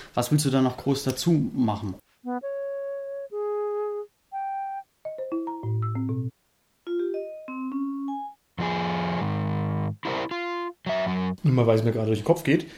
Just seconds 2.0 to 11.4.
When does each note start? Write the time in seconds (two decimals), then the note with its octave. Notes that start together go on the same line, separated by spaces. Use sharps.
2.24 B3
2.42 C#5
3.31 G#4
4.33 G5
5.05 D#5
5.18 C5
5.32 E4
5.47 A#5
5.63 A2
5.82 E6
5.95 C4
6.09 B2
6.87 F4
6.99 G4
7.14 D#5
7.48 C4
7.72 C#4
8.08 G#5
8.58 F2 F3 E4 G#4
9.21 G#2 D#3
10.05 E4 G4 A#4 C5 D5
10.31 F4
10.86 F#3 E5
11.06 F#2 F#3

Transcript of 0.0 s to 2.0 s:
Was willst du da noch groß dazu machen?